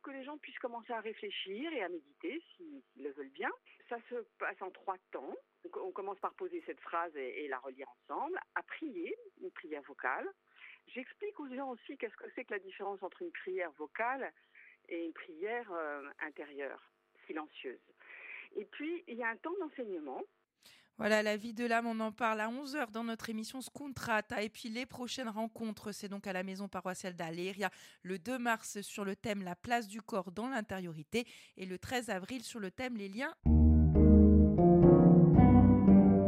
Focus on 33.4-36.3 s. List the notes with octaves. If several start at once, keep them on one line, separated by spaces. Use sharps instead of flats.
D#2
D#2 D#3 G#3
F3
D#3 F3 B3 C#4
C2 G2 E3 B3
G2 G3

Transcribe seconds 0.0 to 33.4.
que les gens puissent commencer à réfléchir et à méditer s'ils le veulent bien. Ça se passe en trois temps. on commence par poser cette phrase et, et la relire ensemble, à prier, une prière vocale, J'explique aux gens aussi qu'est-ce que c'est que la différence entre une prière vocale et une prière euh, intérieure, silencieuse. Et puis, il y a un temps d'enseignement. Voilà, la vie de l'âme, on en parle à 11h dans notre émission Scontrata. Et puis les prochaines rencontres, c'est donc à la maison paroissiale d'Aléria le 2 mars sur le thème La place du corps dans l'intériorité et le 13 avril sur le thème Les liens